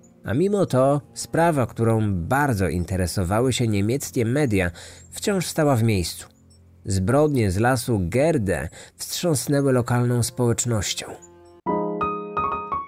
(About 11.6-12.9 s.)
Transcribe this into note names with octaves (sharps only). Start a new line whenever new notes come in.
F3 G#3 D#4 B5
D#6
D#6
C#6
D#6
C#6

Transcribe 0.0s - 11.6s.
A mimo to sprawa, którą bardzo interesowały się niemieckie media, wciąż stała w miejscu. Zbrodnie z lasu Gerde wstrząsnęły lokalną społecznością.